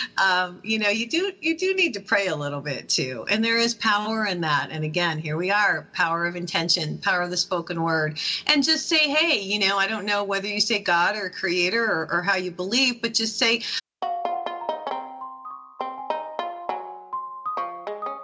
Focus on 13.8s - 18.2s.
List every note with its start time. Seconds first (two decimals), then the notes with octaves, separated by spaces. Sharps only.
14.02 F#4 F5
14.25 F4
14.33 F#5
14.46 F4
14.61 A#5
14.69 D#4
14.87 C#4
14.91 C4 A#5
15.21 C6
15.45 D#6
15.51 C#6
15.79 C4 C6
15.98 G#5
16.10 D#4 A#5
16.39 F4 C6
16.69 F#3 G#5
17.13 C6
17.46 D#6
17.57 F3 C#6
17.87 G#3
18.02 C#4 D#6